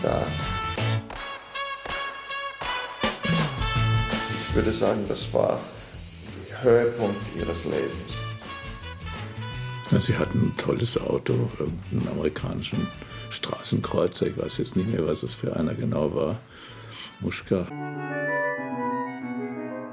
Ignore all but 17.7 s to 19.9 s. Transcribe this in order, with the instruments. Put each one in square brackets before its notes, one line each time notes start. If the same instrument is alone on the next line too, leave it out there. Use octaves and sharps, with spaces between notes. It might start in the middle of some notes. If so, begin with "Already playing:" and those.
Already playing: [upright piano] D3 [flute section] F#5
[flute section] F#4
[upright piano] C#3 [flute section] F#4
[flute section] D5
B4
B4
[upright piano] C3 [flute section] G#5
[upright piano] B2 [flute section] B4
[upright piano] C3
[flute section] A#5
F#5
[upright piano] B2 [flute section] F#5
[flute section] G#4
D#4
C5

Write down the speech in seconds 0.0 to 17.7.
da. Würde sagen, das war der Höhepunkt ihres Lebens. Sie hatten ein tolles Auto, irgendeinen amerikanischen Straßenkreuzer, ich weiß jetzt nicht mehr, was es für einer genau war. Muschka